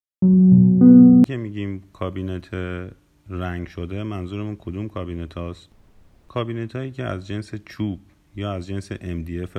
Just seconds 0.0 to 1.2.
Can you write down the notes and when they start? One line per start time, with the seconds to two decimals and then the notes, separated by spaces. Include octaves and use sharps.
0.22 F#3
0.52 B2
0.81 B3